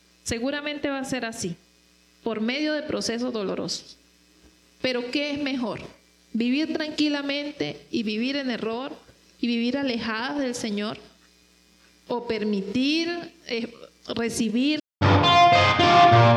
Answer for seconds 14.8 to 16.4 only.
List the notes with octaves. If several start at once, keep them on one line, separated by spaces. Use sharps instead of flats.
C#2 G2
F4
C5 D#5
F4 G4
A#2